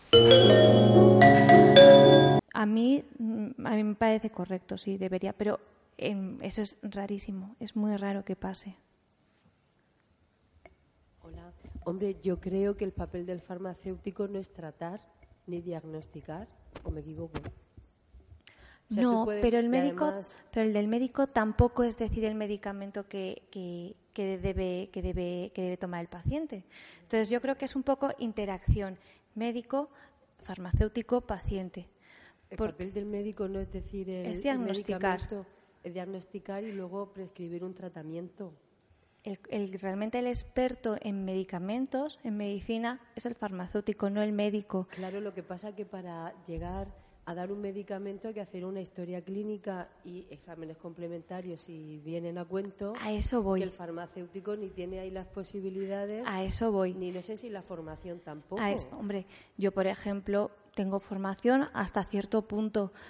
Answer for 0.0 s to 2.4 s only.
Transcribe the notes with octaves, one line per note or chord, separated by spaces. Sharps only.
A#2 A#4
C5
G#3 C#4 F#4
D#5
A#2
G#3 C#4 F#4
C#3 F5
G#3 D#4 F#4 F5
C#3 C#5
G#3 D#4 F#4